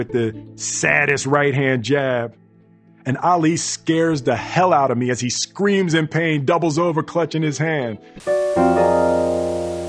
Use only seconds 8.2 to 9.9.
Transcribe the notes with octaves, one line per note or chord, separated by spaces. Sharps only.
F#4 D5
F2 C4 F4 F#4 G5 E7
G#4 A#4 D5 D#5 F5